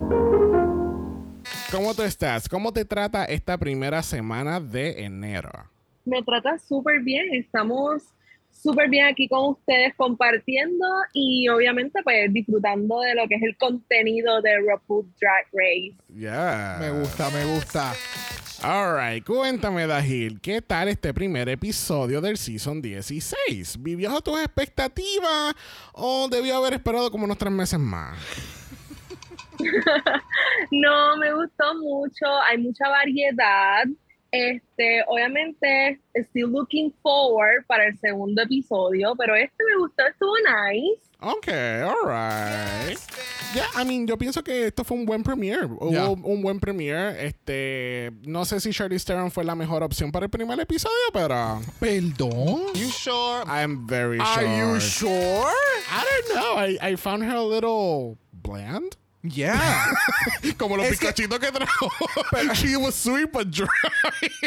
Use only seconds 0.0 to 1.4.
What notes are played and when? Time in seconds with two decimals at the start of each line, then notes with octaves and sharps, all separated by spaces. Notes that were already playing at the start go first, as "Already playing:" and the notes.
Already playing: F1 D#2 D#3
0.11 A#4
0.32 G#4
0.53 F4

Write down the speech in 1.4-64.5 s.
¿Cómo tú estás? ¿Cómo te trata esta primera semana de enero? Me trata súper bien. Estamos súper bien aquí con ustedes compartiendo y obviamente pues disfrutando de lo que es el contenido de RuPaul Drag Race. Yeah. Me gusta, me gusta. Alright, cuéntame, Dahil, ¿qué tal este primer episodio del Season 16? ¿Vivió a tus expectativas o debió haber esperado como unos tres meses más? No, me gustó mucho. Hay mucha variedad. Este, obviamente, still looking forward para el segundo episodio, pero este me gustó, estuvo nice. Ok, alright. Ya, I mean, yo pienso que esto fue un buen premiere. Hubo un buen premiere. Este, no sé si Charlize Theron fue la mejor opción para el primer episodio, pero... ¿Perdón? You sure? I'm very Are sure. you sure? I don't know. I, I found her a little bland. Yeah. Como los Es que- bizcochitos que, trajo. She was sweet but dry.